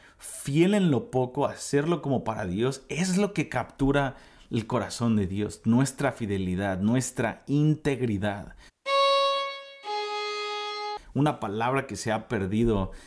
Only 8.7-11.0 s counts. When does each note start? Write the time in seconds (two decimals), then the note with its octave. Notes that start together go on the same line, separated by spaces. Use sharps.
8.86 C#5
9.85 G#4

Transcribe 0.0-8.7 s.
fiel en lo poco, hacerlo como para Dios, es lo que captura el corazón de Dios, nuestra fidelidad, nuestra integridad.